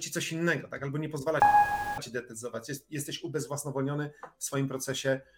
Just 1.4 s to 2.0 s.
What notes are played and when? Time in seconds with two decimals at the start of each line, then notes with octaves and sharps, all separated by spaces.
1.42 G#5